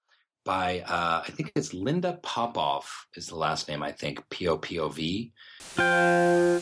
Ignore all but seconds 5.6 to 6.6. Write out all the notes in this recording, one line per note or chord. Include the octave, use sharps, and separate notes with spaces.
F3 F4 G5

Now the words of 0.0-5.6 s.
by, uh, I think it's Linda Popov is the last name, I think, P O P O V.